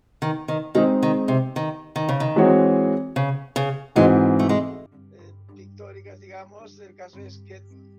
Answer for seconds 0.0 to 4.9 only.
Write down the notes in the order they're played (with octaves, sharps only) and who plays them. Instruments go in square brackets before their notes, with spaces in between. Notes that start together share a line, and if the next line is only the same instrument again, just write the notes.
[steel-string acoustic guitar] D#3
D#3
[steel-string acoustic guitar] D#3 [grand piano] G#3 C4 D#4 G#4 D#5
[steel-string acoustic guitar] D#3
C3
D#3
D#3
C#3
D#3
[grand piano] E3 G#3 C4 F#4 C#5
[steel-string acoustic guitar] C#3
C#3
[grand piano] G#2 E3 C4 F#4 [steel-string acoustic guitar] G#3
[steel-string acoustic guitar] A3
G#3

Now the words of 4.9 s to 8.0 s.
eh, pictóricas, digamos, el caso es que